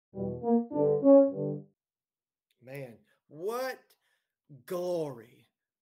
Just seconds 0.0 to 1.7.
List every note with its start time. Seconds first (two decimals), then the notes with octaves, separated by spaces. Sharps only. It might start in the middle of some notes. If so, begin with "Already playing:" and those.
0.12 E2 B2 G3
0.42 A#3
0.71 G2 D3 D4
1.00 C#4
1.30 G2 D3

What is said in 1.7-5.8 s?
man, what glory